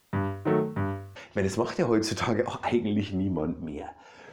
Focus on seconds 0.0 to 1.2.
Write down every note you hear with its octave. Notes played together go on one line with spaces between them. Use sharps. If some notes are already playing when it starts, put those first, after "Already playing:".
G2
D#3 F#3 A3
G2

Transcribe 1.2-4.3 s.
Ich meine, das macht ja heutzutage auch eigentlich niemand mehr.